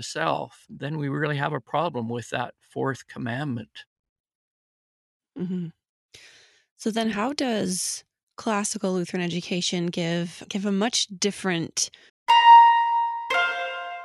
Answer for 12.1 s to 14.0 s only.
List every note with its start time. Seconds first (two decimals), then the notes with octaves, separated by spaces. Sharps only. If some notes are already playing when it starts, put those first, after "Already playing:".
12.28 A#5 B5
13.30 C5 F5